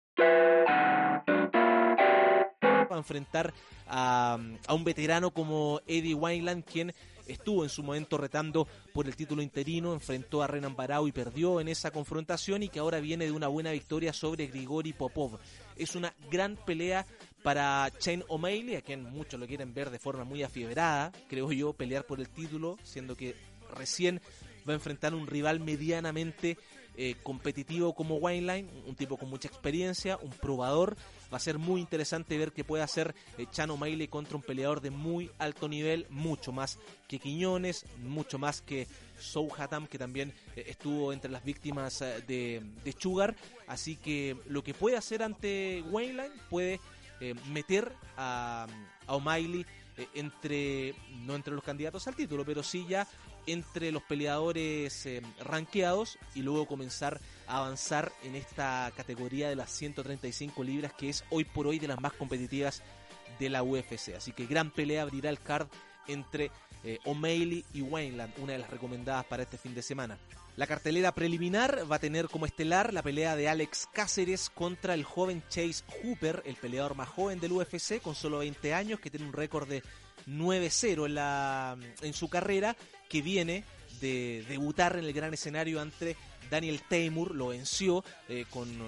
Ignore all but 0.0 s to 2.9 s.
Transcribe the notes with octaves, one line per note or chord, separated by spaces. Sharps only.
F4 B4 E5
C2 D#3 F3 F#5 A5
G#2 F#3 D4
A#3 E4 F4
F#4 G4 D5 E5 G5
E3 G#3 C4 B4 G#5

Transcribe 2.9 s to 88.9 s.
Va a enfrentar a, a un veterano como Eddie Wineland, quien estuvo en su momento retando por el título interino, enfrentó a Renan Barao y perdió en esa confrontación y que ahora viene de una buena victoria sobre Grigori Popov. Es una gran pelea para Shane O'Malley, a quien muchos lo quieren ver de forma muy afiebrada, creo yo, pelear por el título, siendo que recién va a enfrentar un rival medianamente eh, competitivo como Wineline, un tipo con mucha experiencia, un probador. Va a ser muy interesante ver qué puede hacer eh, Chano Maile contra un peleador de muy alto nivel, mucho más que Quiñones, mucho más que Sou Hatam, que también eh, estuvo entre las víctimas de, de Sugar. Así que lo que puede hacer ante Wineline puede eh, meter a, a O'Malley eh, entre, no entre los candidatos al título, pero sí ya entre los peleadores eh, ranqueados y luego comenzar a avanzar en esta categoría de las 135 libras que es hoy por hoy de las más competitivas de la UFC. Así que gran pelea abrirá el card entre eh, O'Malley y Wineland, una de las recomendadas para este fin de semana. La cartelera preliminar va a tener como estelar la pelea de Alex Cáceres contra el joven Chase Hooper, el peleador más joven del UFC con solo 20 años, que tiene un récord de 9-0 en, en su carrera, que viene de debutar en el gran escenario ante Daniel Taymor, lo venció eh, con